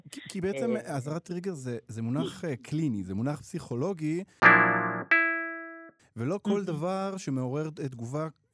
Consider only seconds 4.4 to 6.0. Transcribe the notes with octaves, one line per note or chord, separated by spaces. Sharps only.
A#2 F3 F#3 A#3 D4 E4
E4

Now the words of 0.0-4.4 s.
כי, כי בעצם אה, אזהרת טריגר זה, זה מונח קליני, זה מונח פסיכולוגי,